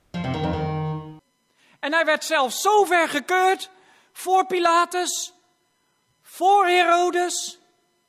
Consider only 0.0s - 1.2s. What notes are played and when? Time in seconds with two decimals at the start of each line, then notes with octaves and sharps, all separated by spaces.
0.14 F3
0.24 C3
0.34 D#3
0.43 F2
0.53 D#3